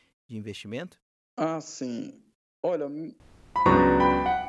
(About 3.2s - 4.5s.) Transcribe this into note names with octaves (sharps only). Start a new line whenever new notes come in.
B5
C#2 C#3 F#3 B3 D4 A#5 C#6
G5 B5
F#5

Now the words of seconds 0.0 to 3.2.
de investimento? Ah, sim. Olha,